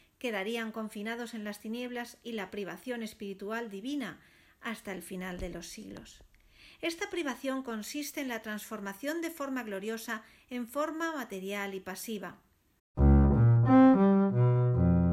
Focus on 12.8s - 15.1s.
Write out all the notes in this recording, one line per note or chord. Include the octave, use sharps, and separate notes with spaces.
C#2
A#2
C4
G3
B2
F2